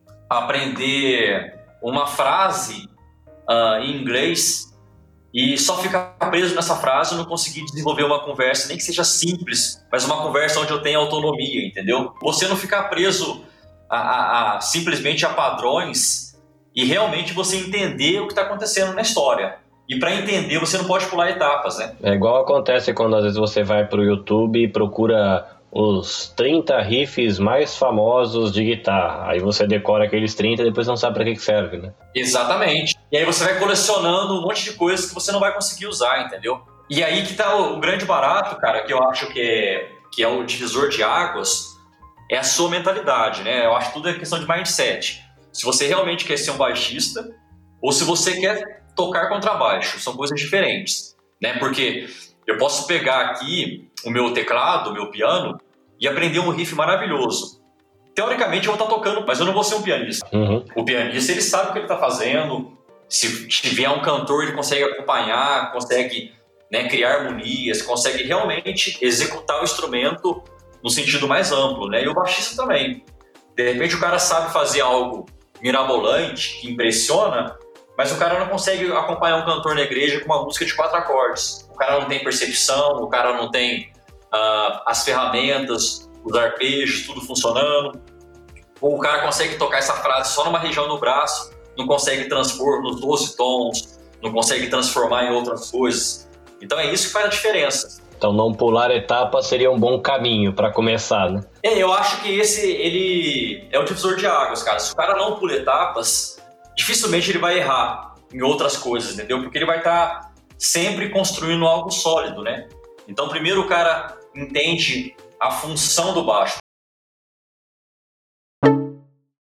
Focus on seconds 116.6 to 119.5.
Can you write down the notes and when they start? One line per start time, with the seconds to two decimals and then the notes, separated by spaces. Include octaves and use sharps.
118.63 C#3 C#4 D#4 A4